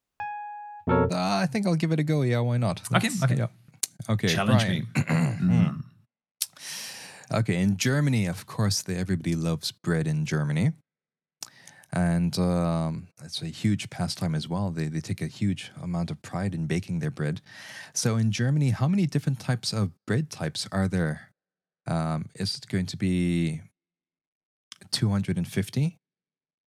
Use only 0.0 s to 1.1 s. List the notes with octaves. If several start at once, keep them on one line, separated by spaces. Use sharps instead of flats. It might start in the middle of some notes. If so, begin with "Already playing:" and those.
G#5
F2 B2 A4 A#4 C#5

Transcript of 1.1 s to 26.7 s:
Uh, I think I'll give it a go. Yeah, why not? Let's, okay. Okay. Yeah. Okay. Challenge Brian. me. mm. Okay, in Germany, of course, they, everybody loves bread in Germany. And um, it's a huge pastime as well. They, they take a huge amount of pride in baking their bread. So, in Germany, how many different types of bread types are there? Um, is it going to be 250,